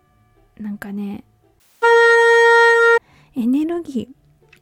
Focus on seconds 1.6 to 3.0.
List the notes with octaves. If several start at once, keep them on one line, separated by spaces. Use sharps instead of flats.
A#4